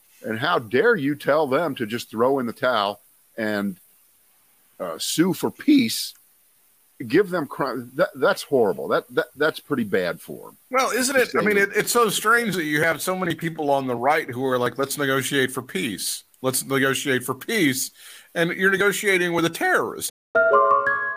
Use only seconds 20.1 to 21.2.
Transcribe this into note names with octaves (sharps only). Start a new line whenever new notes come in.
A#4 E5 F6
G#4 C#5 C6 D6
C#6
G#6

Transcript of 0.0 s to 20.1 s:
And how dare you tell them to just throw in the towel and uh, sue for peace? Give them Crimea. That, that's horrible. That, that that's pretty bad for them. Well, isn't it? I mean, it, it's so strange that you have so many people on the right who are like, "Let's negotiate for peace. Let's negotiate for peace," and you're negotiating with a terrorist.